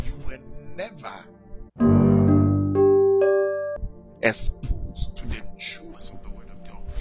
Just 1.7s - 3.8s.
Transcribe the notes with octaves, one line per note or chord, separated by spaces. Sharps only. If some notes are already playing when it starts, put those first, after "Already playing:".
G1 G2 A#3
D4
G4
D5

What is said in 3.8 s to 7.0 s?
exposed to the truth of the Word of God.